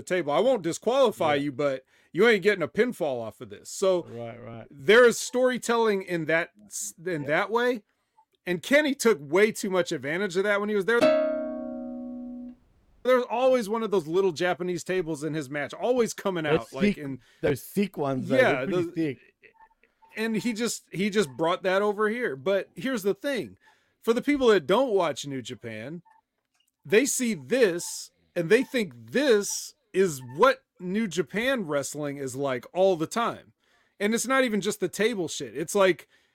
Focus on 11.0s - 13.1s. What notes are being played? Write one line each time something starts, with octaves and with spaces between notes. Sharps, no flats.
B3 C#4 D#4 C#5 E5